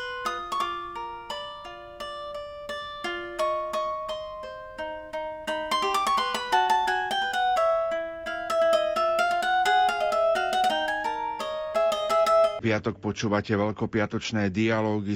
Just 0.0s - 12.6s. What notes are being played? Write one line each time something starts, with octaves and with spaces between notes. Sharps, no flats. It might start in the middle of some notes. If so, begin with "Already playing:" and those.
Already playing: B4 C6
F4 D#6
C#6
F4 D6
A#4
D5 B5
F4
D5
D5
D5
F4
D#5 C#6
D#5 C#6
D#5 C6
C5
D#4
D#4
D#4 B5
C6
G4
D6
C#6
B4 C6
B5
F#4 A5
A5
F#4 G#5
G5
B4
F#5
C#5 E5
E4
E4 F5
E5
E4
D#5
F4 E5
F5
F4
F#5
G#4 F#5
F5
D#5
E5
F#4 F5
F#5
F#5
D#4 G5
G#5
A#4 A5
C#5 D#5
G#4 E5
D#5
G#4 E5
E5
D#5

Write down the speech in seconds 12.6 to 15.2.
piatok počúvate veľkopiatočné dialógy